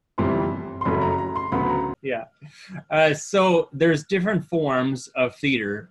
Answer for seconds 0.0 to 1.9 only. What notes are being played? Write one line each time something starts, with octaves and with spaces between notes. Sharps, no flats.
G1 F2 C3 E3 G3 C6
C6
F#1 F2 C#3 F#3 A3 B5
A#5
A#5
C6
D2 C#3 F#3 B3 B5
A#5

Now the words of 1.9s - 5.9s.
Yeah. Uh, so there's different forms of theater.